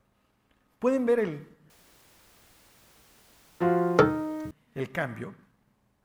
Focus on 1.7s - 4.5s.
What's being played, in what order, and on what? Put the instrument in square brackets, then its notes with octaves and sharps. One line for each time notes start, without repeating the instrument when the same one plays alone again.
[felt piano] F3 F4 F#4
[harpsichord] D#3 A4 [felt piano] D#4